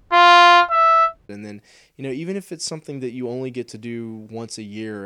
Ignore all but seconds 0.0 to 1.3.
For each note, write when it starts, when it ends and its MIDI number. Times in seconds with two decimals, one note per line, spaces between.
0.13 0.60 65
0.70 1.05 76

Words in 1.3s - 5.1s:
And then, you know, even if it's something that you only get to do once a year